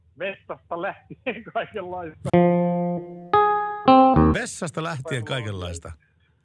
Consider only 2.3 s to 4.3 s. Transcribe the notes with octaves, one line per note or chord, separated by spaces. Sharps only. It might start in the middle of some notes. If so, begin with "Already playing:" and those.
F3
G#4
C4
D#2